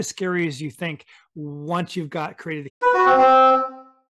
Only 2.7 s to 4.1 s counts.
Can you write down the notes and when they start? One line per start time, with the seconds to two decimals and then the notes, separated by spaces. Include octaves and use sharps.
2.82 B4
2.94 F#4
3.06 C4
3.18 C4